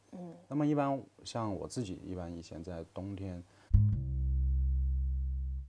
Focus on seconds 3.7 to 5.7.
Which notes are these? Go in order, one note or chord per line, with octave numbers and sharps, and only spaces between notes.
G#2
C2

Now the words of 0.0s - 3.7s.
嗯。那么一般像我自己，一般以前在冬天